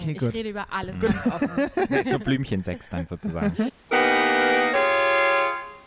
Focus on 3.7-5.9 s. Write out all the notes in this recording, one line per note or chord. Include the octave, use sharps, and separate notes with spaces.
E3 A#3 B3 D#4 G4 A#4
F4 G4 G#4 C#5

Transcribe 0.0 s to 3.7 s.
Okay, ich gut. rede über alles ganz offen. so Blümchensex dann sozusagen.